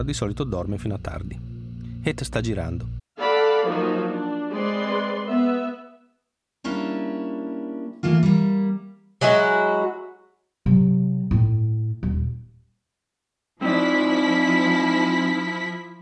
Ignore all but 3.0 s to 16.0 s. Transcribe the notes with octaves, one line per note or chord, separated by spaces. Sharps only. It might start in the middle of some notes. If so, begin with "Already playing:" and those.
A4 D5 F5 F#5 B5
F3 F#3 A#3 D#4 F#4
D4
G#3 C4 B4 D5 C6
B3 E5
G3 A#3 C#4 D4 E4 G4
E3 A3 A#3 F4
G3 A#3
F#3 G#3 E4 F#4
C3 F#3
A2
D#1
F3 C4 D#4 E4 D5 B6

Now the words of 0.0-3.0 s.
di solito dorme fino a tardi. Heath sta girando,